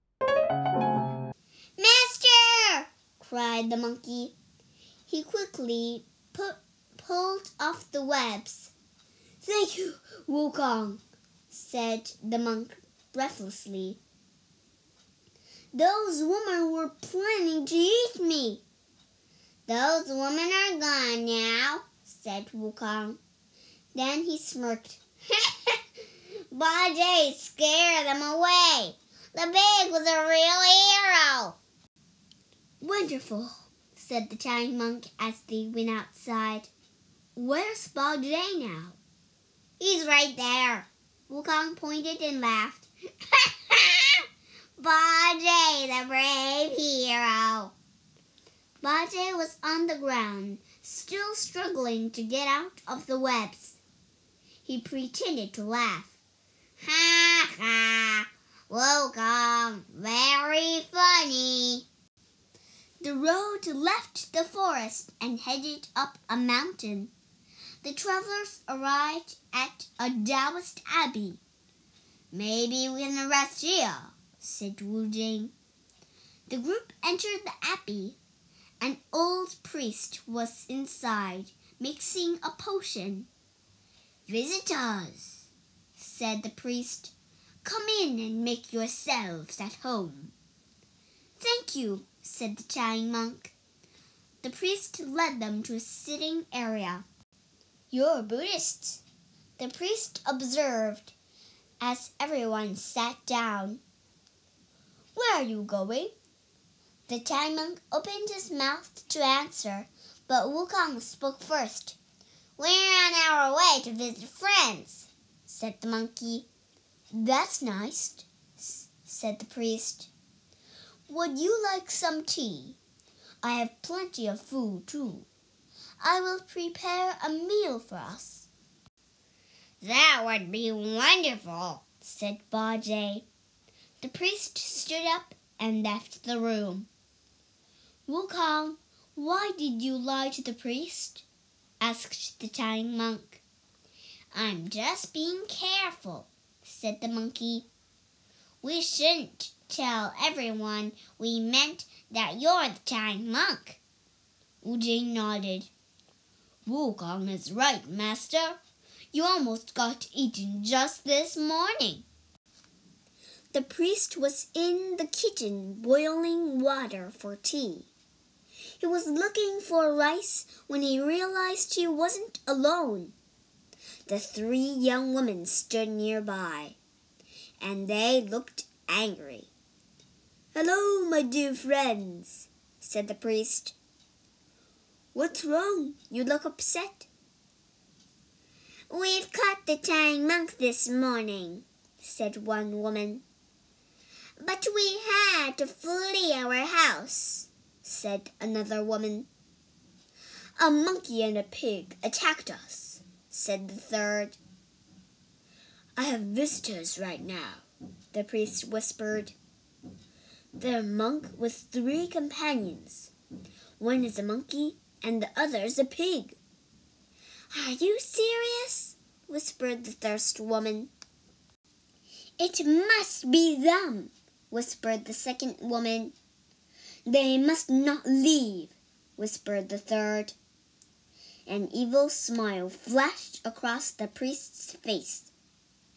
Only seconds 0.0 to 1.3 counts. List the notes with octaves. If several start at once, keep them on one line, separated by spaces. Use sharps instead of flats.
C5
C#5
D#5
E5
C#3 F#5
F#5
F#3 A3 C4
G#5
C3